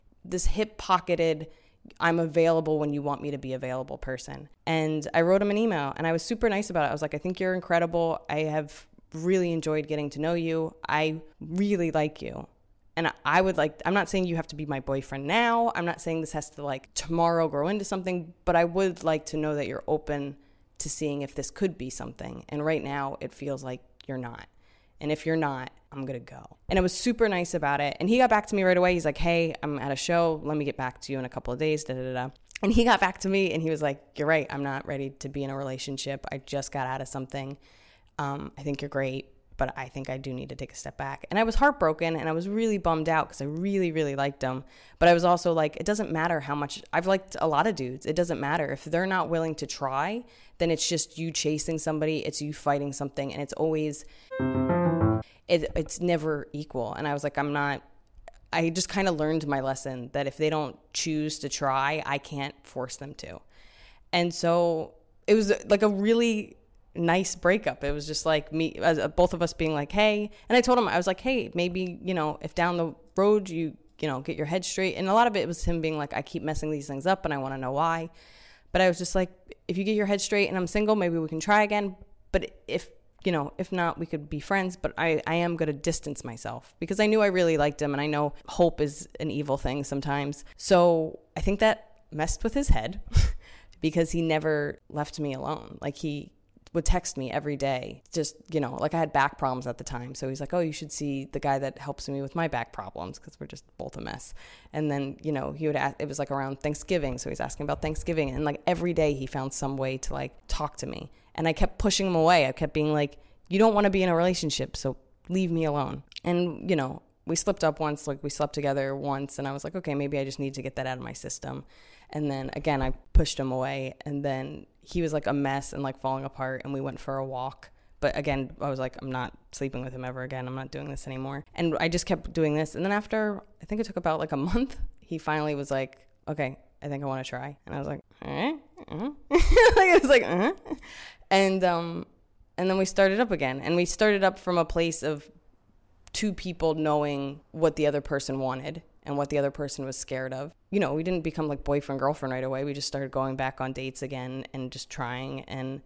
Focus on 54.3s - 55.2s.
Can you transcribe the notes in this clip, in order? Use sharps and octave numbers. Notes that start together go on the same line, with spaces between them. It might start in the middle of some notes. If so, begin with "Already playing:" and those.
Already playing: C5
C3
C3
F3
E3
A2